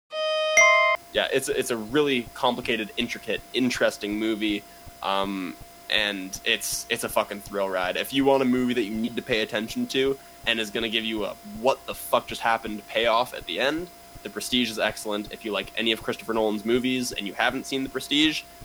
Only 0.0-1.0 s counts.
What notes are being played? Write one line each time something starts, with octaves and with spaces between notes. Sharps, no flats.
D#5
E5 C6 C7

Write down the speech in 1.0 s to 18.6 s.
yeah, it's it's a really complicated, intricate, interesting movie, um, and it's it's a fucking thrill ride. If you want a movie that you need to pay attention to and is going to give you a what the fuck just happened payoff at the end, The Prestige is excellent. If you like any of Christopher Nolan's movies and you haven't seen The Prestige,